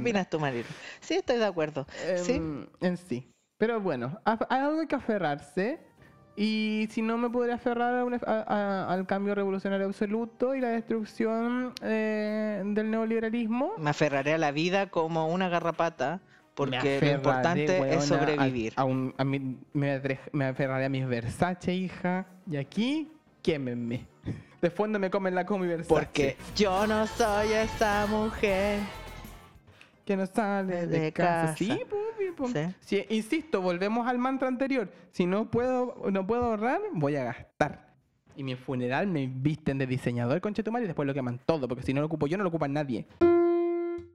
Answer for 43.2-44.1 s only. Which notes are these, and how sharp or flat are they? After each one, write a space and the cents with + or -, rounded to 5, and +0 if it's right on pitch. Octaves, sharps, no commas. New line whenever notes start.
F4 -25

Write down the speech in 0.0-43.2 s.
opinas tú, Marino? Sí, estoy de acuerdo. Sí. Em, En sí. Pero bueno, a algo hay que aferrarse. Y si no me podría aferrar a una- a- a- al cambio revolucionario absoluto y la destrucción eh, del neoliberalismo, Me aferraré a la vida como una garrapata porque lo importante weona, es sobrevivir. Un- mi- me, me aferraré a mis Versace, hija. Y aquí, quémenme. De fondo me comen la comi Versace. Porque yo no soy esa mujer. Que no sale de, De casa. casa. Sí. Sí. Si- insisto, volvemos al mantra anterior. Si no puedo, no puedo ahorrar, voy a gastar. Y mi funeral me visten de diseñador, conchetumar, y después lo queman todo, porque si no lo ocupo yo, no lo ocupa nadie.